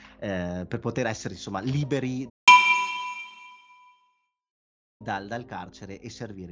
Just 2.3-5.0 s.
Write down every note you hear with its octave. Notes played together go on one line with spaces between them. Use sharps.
B5 D7 G7